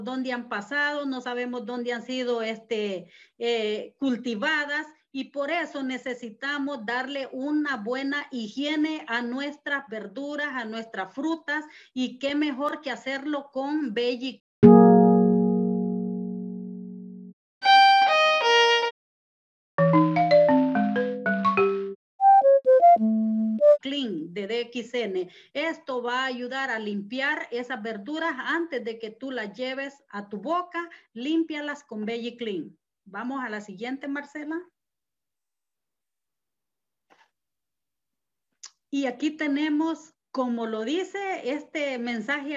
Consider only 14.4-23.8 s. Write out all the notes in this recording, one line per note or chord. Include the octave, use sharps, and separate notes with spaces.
F#3 A#3 G#4
G5
D#5
A#4
E3
D#4
F5
D5
C4
G#3
B4
G3
C#6
G4
G5
C#5
C5
F5
A3
D5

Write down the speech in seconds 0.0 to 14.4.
dónde han pasado, no sabemos dónde han sido este, eh, cultivadas y por eso necesitamos darle una buena higiene a nuestras verduras, a nuestras frutas y qué mejor que hacerlo con Veggie